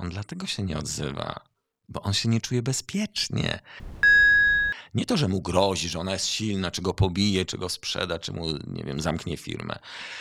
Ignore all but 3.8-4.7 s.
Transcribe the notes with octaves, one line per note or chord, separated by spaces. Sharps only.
G#6